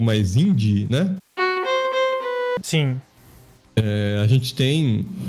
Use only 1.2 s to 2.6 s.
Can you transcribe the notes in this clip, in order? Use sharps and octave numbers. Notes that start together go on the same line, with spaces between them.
F#4
C5
C5
B4